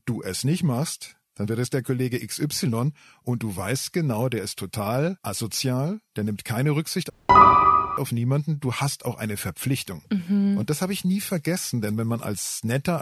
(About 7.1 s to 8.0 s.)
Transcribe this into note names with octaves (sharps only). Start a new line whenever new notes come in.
B5
D#6
D6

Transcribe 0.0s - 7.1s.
du es nicht machst, dann wird es der Kollege XY und du weißt genau, der ist total asozial, der nimmt keine Rücksicht